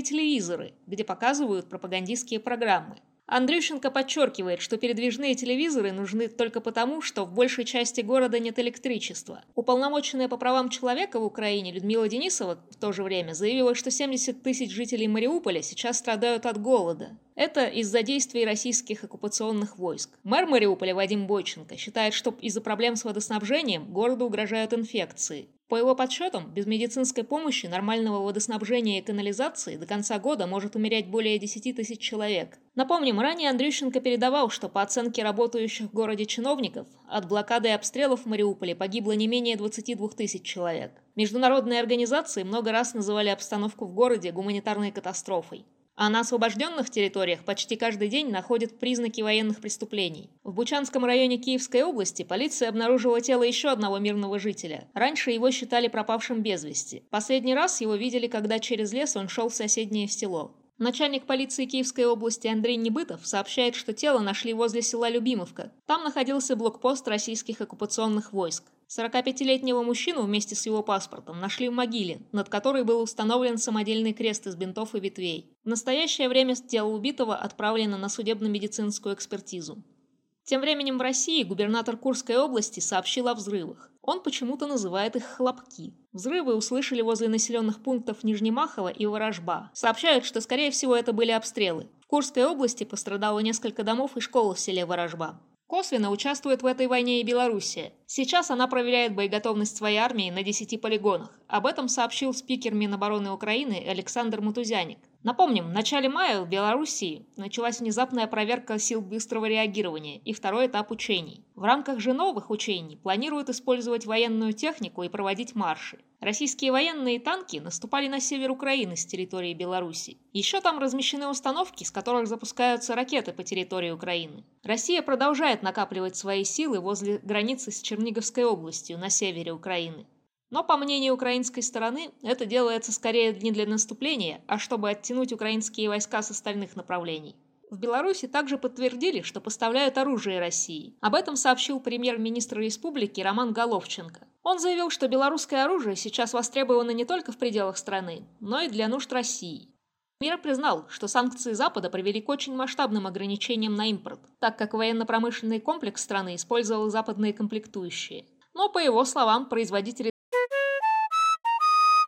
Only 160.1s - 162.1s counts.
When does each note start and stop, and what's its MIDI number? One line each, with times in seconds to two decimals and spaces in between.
160.33 160.44 71
160.51 160.81 73
160.82 161.05 81
161.11 161.33 88
161.45 161.57 82
161.60 162.02 87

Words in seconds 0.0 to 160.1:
телевизоры, где показывают пропагандистские программы. Андрющенко подчеркивает, что передвижные телевизоры нужны только потому, что в большей части города нет электричества. Уполномоченная по правам человека в Украине Людмила Денисова в то же время заявила, что 70 тысяч жителей Мариуполя сейчас страдают от голода. Это из-за действий российских оккупационных войск. Мэр Мариуполя Вадим Бойченко считает, что из-за проблем с водоснабжением городу угрожают инфекции. По его подсчетам, без медицинской помощи, нормального водоснабжения и канализации до конца года может умереть более 10 тысяч человек. Напомним, ранее Андрющенко передавал, что по оценке работающих в городе чиновников, от блокады и обстрелов в Мариуполе погибло не менее 22 тысяч человек. Международные организации много раз называли обстановку в городе гуманитарной катастрофой. А на освобожденных территориях почти каждый день находят признаки военных преступлений. В Бучанском районе Киевской области полиция обнаружила тело еще одного мирного жителя. Раньше его считали пропавшим без вести. Последний раз его видели, когда через лес он шел в соседнее село. Начальник полиции Киевской области Андрей Небытов сообщает, что тело нашли возле села Любимовка. Там находился блокпост российских оккупационных войск. 45-летнего мужчину вместе с его паспортом нашли в могиле, над которой был установлен самодельный крест из бинтов и ветвей. В настоящее время тело убитого отправлено на судебно-медицинскую экспертизу. Тем временем в России губернатор Курской области сообщил о взрывах. Он почему-то называет их «хлопки». Взрывы услышали возле населенных пунктов Нижнемахово и Ворожба. Сообщают, что, скорее всего, это были обстрелы. В Курской области пострадало несколько домов и школ в селе Ворожба. Косвенно участвует в этой войне и Белоруссия. Сейчас она проверяет боеготовность своей армии на 10 полигонах. Об этом сообщил спикер Минобороны Украины Александр Мутузяник. Напомним, в начале мая в Белоруссии началась внезапная проверка сил быстрого реагирования и второй этап учений. В рамках же новых учений планируют использовать военную технику и проводить марши. Российские военные танки наступали на север Украины с территории Беларуси. Еще там размещены установки, с которых запускаются ракеты по территории Украины. Россия продолжает накапливать свои силы возле границы с Черниговской областью на севере Украины. Но, по мнению украинской стороны, это делается скорее не для наступления, а чтобы оттянуть украинские войска с остальных направлений. В Беларуси также подтвердили, что поставляют оружие России. Об этом сообщил премьер-министр республики Роман Головченко. Он заявил, что белорусское оружие сейчас востребовано не только в пределах страны, но и для нужд России. Мир признал, что санкции Запада привели к очень масштабным ограничениям на импорт, так как военно-промышленный комплекс страны использовал западные комплектующие. Но, по его словам, производители